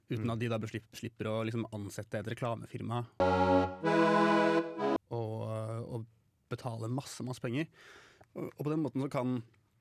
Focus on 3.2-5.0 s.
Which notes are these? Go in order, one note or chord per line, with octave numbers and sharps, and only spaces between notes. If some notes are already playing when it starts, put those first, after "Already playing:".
Already playing: F#2 F#3 C#4
E3 G#3 E4 B4
C#3 G#3 B3 E4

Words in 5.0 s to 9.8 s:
og, og betale masse, masse penger. Og, og på den måten så kan